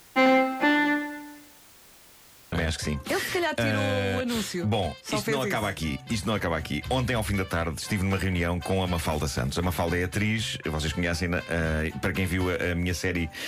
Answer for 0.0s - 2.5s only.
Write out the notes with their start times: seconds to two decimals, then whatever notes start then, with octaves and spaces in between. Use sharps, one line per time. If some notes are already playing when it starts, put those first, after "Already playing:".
0.16 C4
0.61 D4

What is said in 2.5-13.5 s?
Também acho que sim. Ele se calhar tirou Ah, o anúncio. Bom, Só isto fez não isso. acaba aqui. Isto não acaba aqui. Ontem, ao fim da tarde, estive numa reunião com a Mafalda Santos. A Mafalda é atriz, vocês conhecem, ah, para quem viu a, a minha série